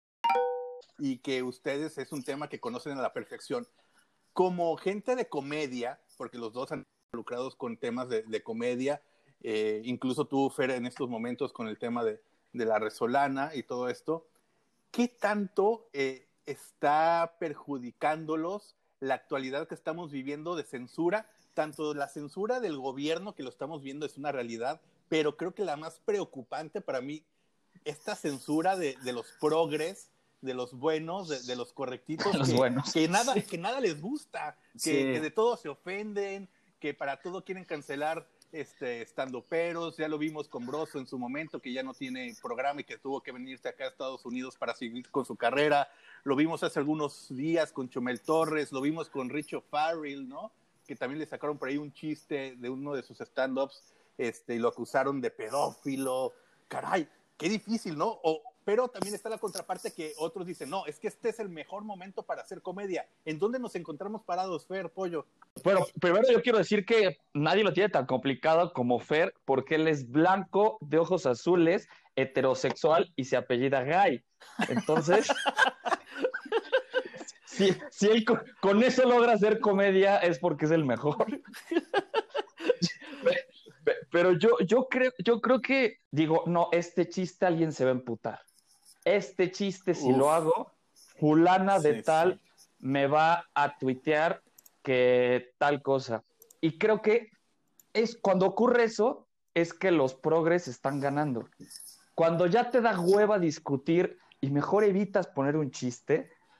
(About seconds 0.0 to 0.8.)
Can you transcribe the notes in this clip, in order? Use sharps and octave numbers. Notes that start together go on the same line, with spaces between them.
A#5
G5
B4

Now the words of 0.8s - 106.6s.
y que ustedes es un tema que conocen a la perfección. Como gente de comedia, porque los dos han involucrados con temas de, de comedia, eh, incluso tú, Fer, en estos momentos con el tema de, de la resolana y todo esto, ¿qué tanto eh, está perjudicándolos la actualidad que estamos viviendo de censura? Tanto la censura del gobierno, que lo estamos viendo, es una realidad, pero creo que la más preocupante para mí, esta censura de, los progres, de los buenos, de, los correctitos, que, buenos. que, nada, que nada les gusta, que, de todo se ofenden, que para todo quieren cancelar este, estando peros, ya lo vimos con Broso en su momento, que ya no tiene programa y que tuvo que venirse acá a Estados Unidos para seguir con su carrera, lo vimos hace algunos días con Chomel Torres, lo vimos con Richo Farrell, ¿no? Que también le sacaron por ahí un chiste de uno de sus stand-ups este, y lo acusaron de pedófilo. Caray, qué difícil, ¿no? O, pero también está la contraparte que otros dicen, no, es que este es el mejor momento para hacer comedia. ¿En dónde nos encontramos parados, Fer, Pollo? Bueno, primero yo quiero decir que nadie lo tiene tan complicado como Fer, porque él es blanco, de ojos azules, heterosexual y se apellida Guy. Entonces, si, él con, eso logra hacer comedia es porque es el mejor. Pero yo, yo, creo, yo creo que digo, no, este chiste alguien se va a emputar. Este chiste, si lo hago, fulana de tal me va a tuitear que tal cosa. Y creo que es cuando ocurre eso, es que los progres están ganando. Cuando ya te da hueva discutir y mejor evitas poner un chiste,